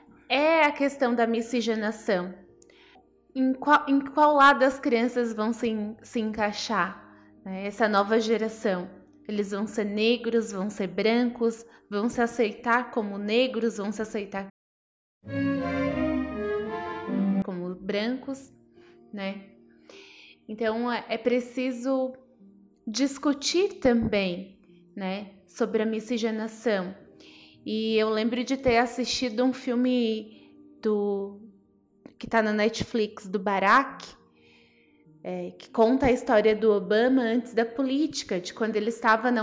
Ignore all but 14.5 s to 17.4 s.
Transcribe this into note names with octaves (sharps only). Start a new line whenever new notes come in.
A2 F3 C#4 C#5
F2 C#3 C#4 C5 D5 F5
D2 C4 D#4 D#5
A3 G#4
E4 F4 A4
F#3 G3 B3 D4